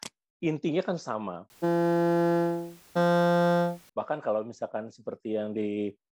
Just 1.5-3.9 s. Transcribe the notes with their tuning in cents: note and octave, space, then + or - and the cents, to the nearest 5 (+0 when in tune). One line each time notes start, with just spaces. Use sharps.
F3 -40
F3 -15